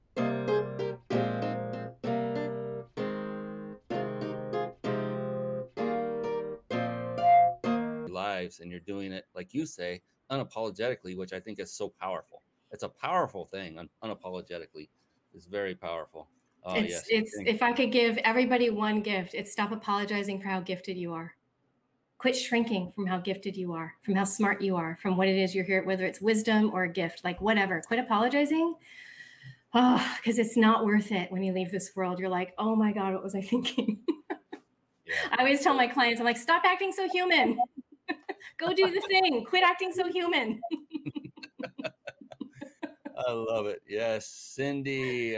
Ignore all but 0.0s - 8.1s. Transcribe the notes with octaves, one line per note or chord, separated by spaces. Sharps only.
C3 G3 A#3 C5 D#5
G#4 C5
G4 A#4
A#2 F3 G#3 C4 D#4 G4
C4 D#4
C4
C3 G3 A#3 C4
D4
D#3 G#3 C4
C3 D#3 G#3 C4 D4 F4
D#4 G4
F4 G#4
C3 F3 G#3 C4 D#4 G4
D#3 G3 A#3 F4 G#4
A#4 D5
A#2 F3 C4 C5 D#5
D5 F5
D#3 A#3 C5 D#5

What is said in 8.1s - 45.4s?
lives and you're doing it, like you say, unapologetically, which I think is so powerful. It's a powerful thing, un- unapologetically. It's very powerful. Oh, it's, yes, it's if I could give everybody one gift, it's stop apologizing for how gifted you are. Quit shrinking from how gifted you are, from how smart you are, from what it is you're here, whether it's wisdom or a gift, like whatever. Quit apologizing ah, oh, because it's not worth it when you leave this world. You're like, oh my God, what was I thinking? yeah. I always tell my clients, I'm like, stop acting so human. Go do the thing. Quit acting so human. I love it. Yes, Cindy,